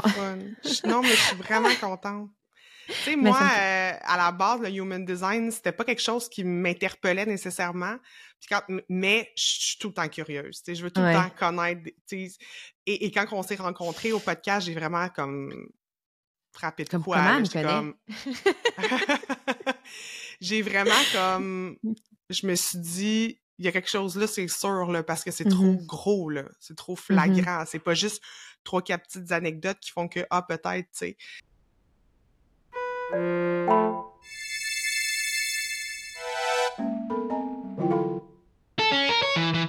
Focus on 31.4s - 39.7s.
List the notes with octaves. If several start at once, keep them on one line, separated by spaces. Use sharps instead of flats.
B4
F3 D5
A3 G5 B5
A6 C7 C#7 E7
B4 E5 F#5 G5 A5
G#3 A#3 C#4
B3 A4 A#4 B5
C4 D#5 G#5 A#5
G3
D3 E3 F#3 E4 F4 G5
F4 A4 F5 B5 C6
A4
C#4
A#4
C#5
E3
E3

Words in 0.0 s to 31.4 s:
le fun. Je- non, mais je suis vraiment contente. Tu sais, moi, euh, à la base, le human design, c'était pas quelque chose qui m'interpellait nécessairement. Puis quand, mais je suis tout le temps curieuse. Tu sais, je veux tout Ouais. le temps connaître. Tu sais, et, et quand on s'est rencontrés au podcast, j'ai vraiment comme frappé de Comme quoi. comment, là, me j'étais connaît? comme- j'ai vraiment comme, je me suis dit, il y a quelque chose là, c'est sûr là, parce que c'est trop Mhm. gros là, c'est trop flagrant. C'est pas juste trois quatre petites anecdotes qui font que ah peut-être, tu sais,